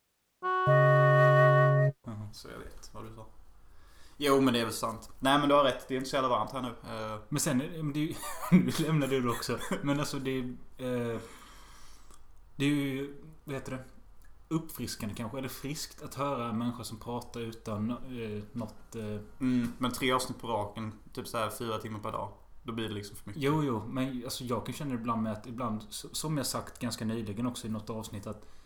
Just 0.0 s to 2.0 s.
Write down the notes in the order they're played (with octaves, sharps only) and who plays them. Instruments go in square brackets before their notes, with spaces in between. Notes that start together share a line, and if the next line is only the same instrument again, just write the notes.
[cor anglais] F#4
[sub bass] C#3 [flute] D#5